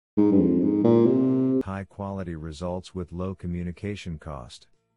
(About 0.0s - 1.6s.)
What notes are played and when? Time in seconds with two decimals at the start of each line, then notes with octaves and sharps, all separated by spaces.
0.18 G#2
0.32 G2
0.39 F2
0.62 G#2
0.84 A#2
1.06 C3